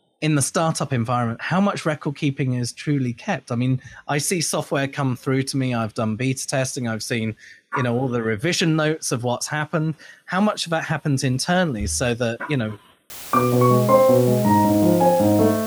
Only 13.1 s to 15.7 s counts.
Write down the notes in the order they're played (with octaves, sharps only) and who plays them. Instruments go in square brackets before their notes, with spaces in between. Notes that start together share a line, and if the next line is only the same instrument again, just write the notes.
[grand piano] B2 D6
B2
C#6
G#3
C4 C6
B2
G#3
G#2 A#5
G#2
F3
C4 G#5
G#2
A3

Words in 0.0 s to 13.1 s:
in the startup environment, how much record keeping is truly kept? I mean, I see software come through to me. I've done beta testing. I've seen, you know, all the revision notes of what's happened. How much of that happens internally so that, you know,